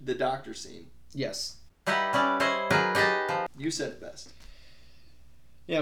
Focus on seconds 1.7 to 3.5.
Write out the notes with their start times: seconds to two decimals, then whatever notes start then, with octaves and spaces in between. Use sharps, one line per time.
1.86 G3 D#4 E4 G4 B4 F#5
2.13 G3 C#4 E4 D5
2.40 E4 C5 C#5 D#5
2.70 F#3 D#4 G#4 A#4 B4
2.95 D#4 G4 G#4 D#5 A5
3.29 F3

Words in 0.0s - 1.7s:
the doctor scene. Yes.